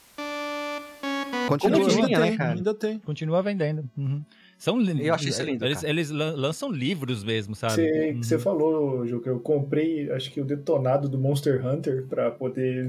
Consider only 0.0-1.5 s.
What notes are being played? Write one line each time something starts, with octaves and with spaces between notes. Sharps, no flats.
D4
C#4
B3